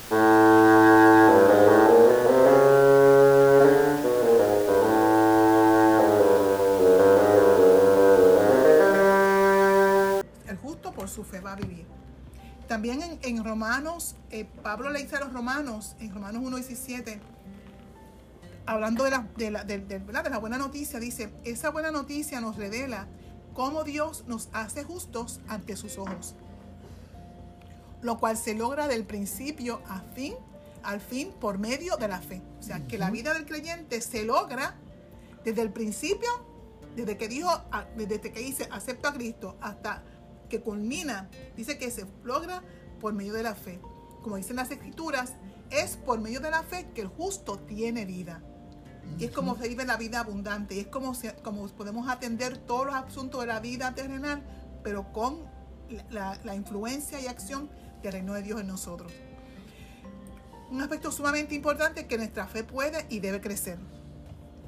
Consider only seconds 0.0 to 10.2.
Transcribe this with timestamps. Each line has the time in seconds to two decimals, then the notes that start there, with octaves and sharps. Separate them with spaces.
0.11 A2
1.29 G2
1.48 G#2
1.68 A2
1.87 A#2
2.07 B2
2.27 C3
2.46 C#3
3.60 C#3
3.65 D3
4.04 B2
4.23 A#2
4.38 G#2
4.67 G2
4.82 A2
6.00 G#2
6.20 G2
6.39 G2
6.58 G2
6.79 F#2
6.99 G2
7.17 G#2
7.37 G2
7.57 F#2
7.76 G2
7.96 G2
8.16 F#2
8.36 G#2
8.50 C3
8.65 D#3
8.80 G3
8.94 G3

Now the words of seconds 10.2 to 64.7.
El justo por su fe va a vivir. También en, en Romanos, eh, Pablo le dice a los romanos, en Romanos 1.17, hablando de la, de, la, de- de- la buena noticia, dice, esa buena noticia nos revela cómo Dios nos hace justos ante sus ojos, lo cual se logra del principio a fin, al fin por medio de la fe. O sea, que la vida del creyente se logra desde el principio, desde que dijo, desde que dice acepto a Cristo hasta que culmina, dice que se logra por medio de la fe. Como dicen las escrituras, es por medio de la fe que el justo tiene vida. Y es como se vive la vida abundante. Y es como, se- como podemos atender todos los asuntos de la vida terrenal, pero con la, la- la influencia y acción del reino de Dios en nosotros. Un aspecto sumamente importante es que nuestra fe puede y debe crecer.